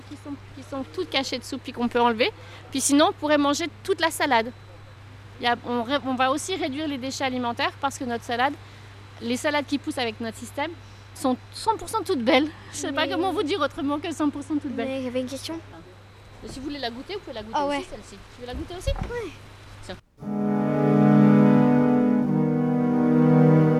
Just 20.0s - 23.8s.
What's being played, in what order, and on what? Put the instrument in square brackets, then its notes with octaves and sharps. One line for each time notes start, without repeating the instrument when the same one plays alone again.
[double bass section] D3 G#3 B3
D#3 G3 B3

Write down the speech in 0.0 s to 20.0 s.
qui sont, qui sont toutes cachées dessous, puis qu'on peut enlever. Puis sinon, on pourrait manger toute la salade. on, on va aussi réduire les déchets alimentaires parce que notre salade, les salades qui poussent avec notre système sont 100% toutes belles. Je ne sais pas comment vous dire autrement que 100% toutes belles. Mais j'avais une question. si vous voulez la goûter, vous pouvez la goûter ah aussi celle-ci. Tu veux la goûter aussi? Oui. Tiens,